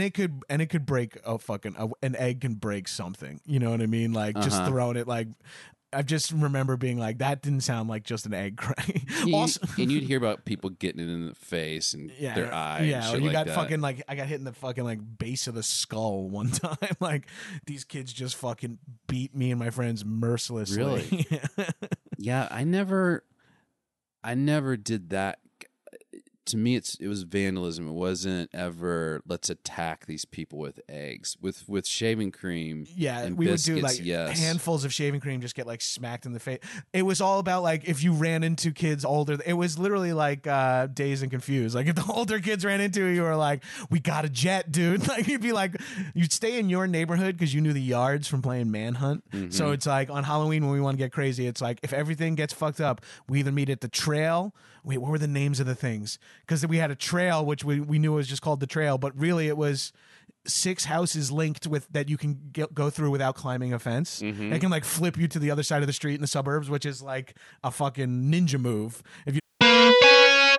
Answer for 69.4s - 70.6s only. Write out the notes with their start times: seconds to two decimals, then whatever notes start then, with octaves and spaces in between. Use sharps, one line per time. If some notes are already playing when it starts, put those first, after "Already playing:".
69.61 A#3 B4
70.02 C#5 G#5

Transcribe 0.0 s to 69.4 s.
it could and it could break a fucking a, an egg can break something. You know what I mean? Like just Uh-huh. throwing it like. I just remember being like, that didn't sound like just an egg crack. You- also, and you'd hear about people getting it in the face and yeah, their eye. Yeah, you like got that. fucking like I got hit in the fucking like base of the skull one time. like these kids just fucking beat me and my friends mercilessly. Really? Yeah, I never, I never did that. To me, it's it was vandalism. It wasn't ever let's attack these people with eggs with with shaving cream. Yeah, we biscuits, would do like yes. handfuls of shaving cream, just get like smacked in the face. It was all about like if you ran into kids older. It was literally like uh Dazed and Confused. Like if the older kids ran into you, you were like, "We got a jet, dude." Like you'd be like, you'd stay in your neighborhood because you knew the yards from playing Manhunt. Mm-hmm. So it's like on Halloween when we want to get crazy, it's like if everything gets fucked up, we either meet at the trail. Wait, what were the names of the things? Because we had a trail which we we knew was just called the trail, but really it was six houses linked with that you can get, go through without climbing a fence. Mm-hmm. They can like flip you to the other side of the street in the suburbs, which is like a fucking ninja move if you